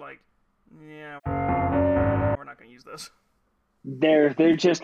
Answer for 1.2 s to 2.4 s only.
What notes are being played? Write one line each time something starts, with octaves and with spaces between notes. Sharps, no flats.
F#1 F5
F2
F#2 D5
G#1
D5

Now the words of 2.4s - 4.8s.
we're not going to use this. They're they're just